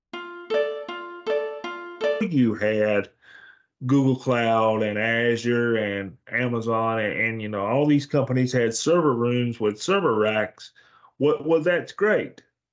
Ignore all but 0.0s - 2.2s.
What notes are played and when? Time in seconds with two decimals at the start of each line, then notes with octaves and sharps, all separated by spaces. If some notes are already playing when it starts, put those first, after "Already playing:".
0.13 F4
0.50 A4 D5
0.88 F4
1.27 A4 D5
1.64 F4
2.01 A4 D5